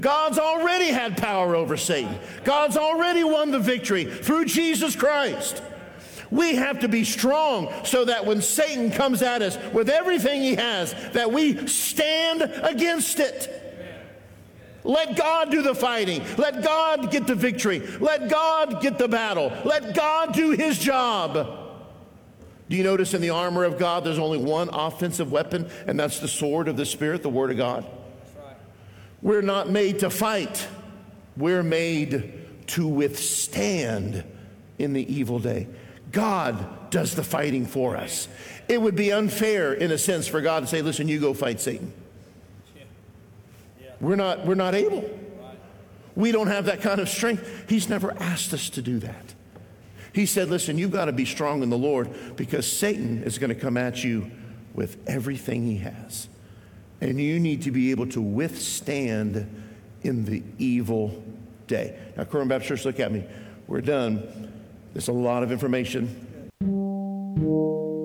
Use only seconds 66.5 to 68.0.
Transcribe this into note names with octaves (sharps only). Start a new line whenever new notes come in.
G3
D#3